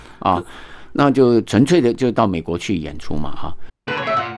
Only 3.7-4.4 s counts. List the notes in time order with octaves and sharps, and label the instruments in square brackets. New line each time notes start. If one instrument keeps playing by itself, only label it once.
[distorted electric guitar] D3 [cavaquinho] B4
[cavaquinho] C#5
[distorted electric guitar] C#3 [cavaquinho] E5
[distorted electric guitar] A#2 [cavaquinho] F#5